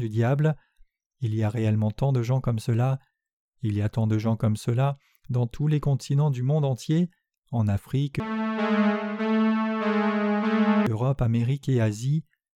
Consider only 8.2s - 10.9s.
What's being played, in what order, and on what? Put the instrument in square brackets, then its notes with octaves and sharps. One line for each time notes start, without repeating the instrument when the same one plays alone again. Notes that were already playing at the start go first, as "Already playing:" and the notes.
Already playing: [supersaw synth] A3
G#3
A3
G#3
A3